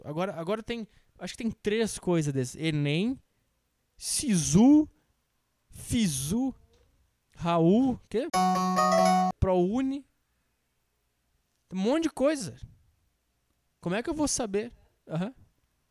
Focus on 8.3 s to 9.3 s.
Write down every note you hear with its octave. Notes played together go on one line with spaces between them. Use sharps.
F#3 F#5
F#3
F#3 D#5
E5
F#3
F#5